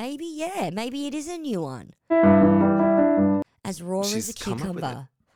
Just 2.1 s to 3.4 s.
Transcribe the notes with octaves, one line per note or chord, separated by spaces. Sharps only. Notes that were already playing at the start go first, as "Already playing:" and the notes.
Already playing: E4
G2
E3
G3
E4
D4
G2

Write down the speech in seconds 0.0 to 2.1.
Maybe, yeah, maybe it is a new one.